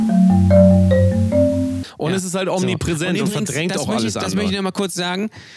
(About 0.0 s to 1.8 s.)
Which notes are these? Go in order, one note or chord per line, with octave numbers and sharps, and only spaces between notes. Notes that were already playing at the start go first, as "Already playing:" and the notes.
Already playing: A3
F#3
F#2
F#3 D5
F#2
G2 C5
A3
C4 D5
C4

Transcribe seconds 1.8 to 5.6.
Und Ja. es ist halt So. omnipräsent und, übrigens, verdrängt das auch alles ich, Das andere. möchte ich noch mal kurz sagen.